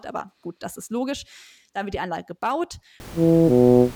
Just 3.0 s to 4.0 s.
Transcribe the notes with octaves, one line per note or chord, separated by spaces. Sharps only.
E3
B2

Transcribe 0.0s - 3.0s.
Aber gut, das ist logisch. Dann wird die Anlage gebaut.